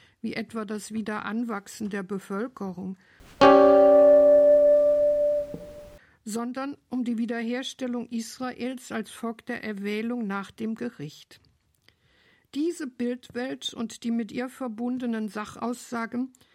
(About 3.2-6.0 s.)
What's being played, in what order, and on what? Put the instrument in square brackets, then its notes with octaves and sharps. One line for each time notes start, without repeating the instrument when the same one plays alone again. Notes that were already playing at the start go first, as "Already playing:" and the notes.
[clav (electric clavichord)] C#4 G4 C#5 [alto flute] D5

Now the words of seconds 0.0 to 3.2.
wie etwa das Wiederanwachsen der Bevölkerung,